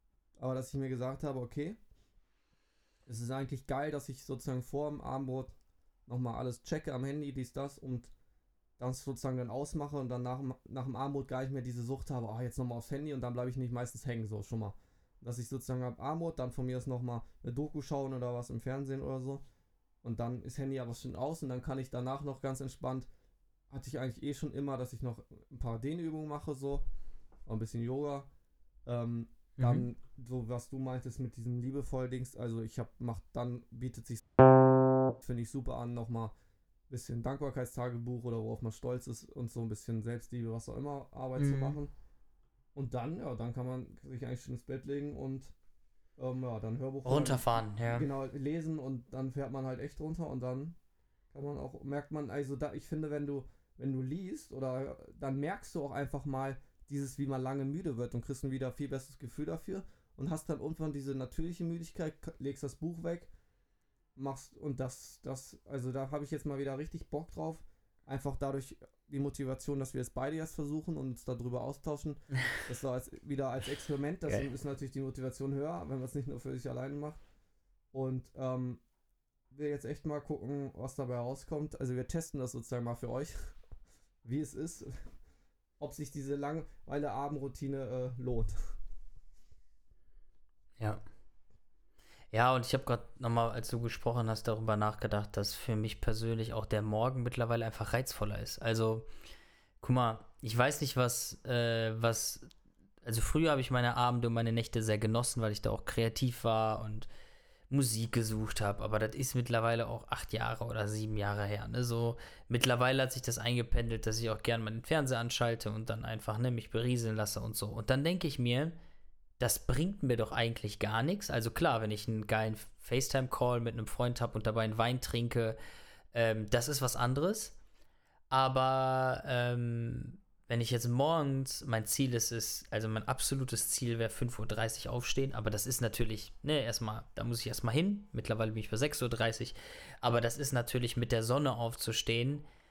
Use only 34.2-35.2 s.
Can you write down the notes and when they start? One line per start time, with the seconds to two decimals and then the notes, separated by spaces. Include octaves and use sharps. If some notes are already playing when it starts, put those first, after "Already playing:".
34.39 C3